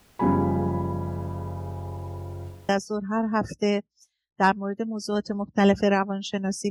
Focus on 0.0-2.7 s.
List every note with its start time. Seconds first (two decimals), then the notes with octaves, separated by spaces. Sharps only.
0.19 F#1 C#3 F3 G3 G#5 B5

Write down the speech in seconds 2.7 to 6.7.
از ظهر هر هفته در مورد موضوعات مختلف روانشناسی